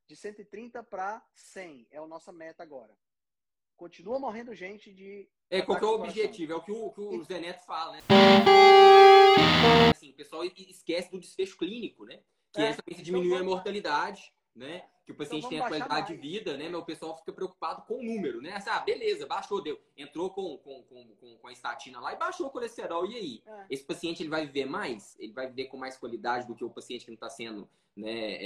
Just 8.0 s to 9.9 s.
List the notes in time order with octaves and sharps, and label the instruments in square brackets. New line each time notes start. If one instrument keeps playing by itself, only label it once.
[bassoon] G3 [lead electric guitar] G#3 A#3
[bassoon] G4 [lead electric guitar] G#4
[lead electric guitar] E2 D#4
[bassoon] A#3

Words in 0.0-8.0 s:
De 130 para 100 é a nossa meta agora. Continua morrendo gente de. É, qual é o objetivo? É o que o, que o Zé Neto fala, né?